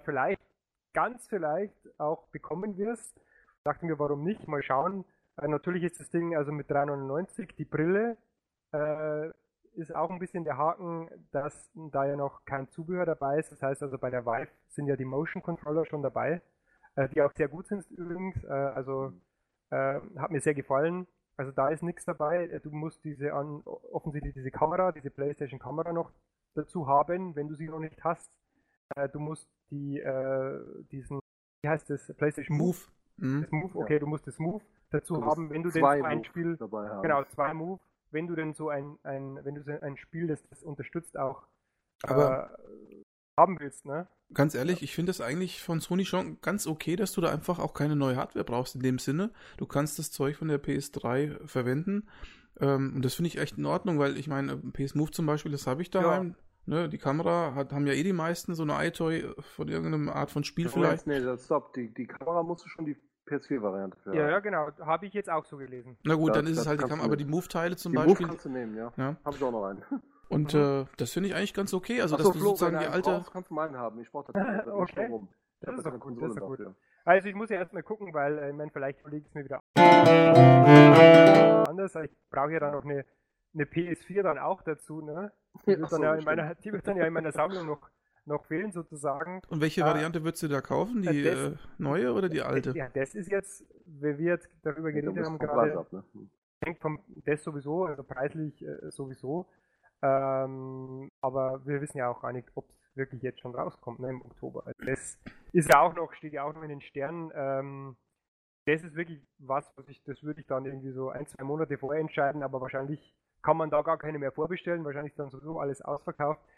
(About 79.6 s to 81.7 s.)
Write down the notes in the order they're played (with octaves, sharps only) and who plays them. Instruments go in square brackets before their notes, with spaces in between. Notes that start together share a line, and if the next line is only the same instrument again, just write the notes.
[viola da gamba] F3 [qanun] D4
[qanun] E4
D4
[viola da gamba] E3 [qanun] E4
[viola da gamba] C3 [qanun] F4
[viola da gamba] D3
[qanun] E4
[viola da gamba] E3 [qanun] E4
[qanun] D4
G3
A3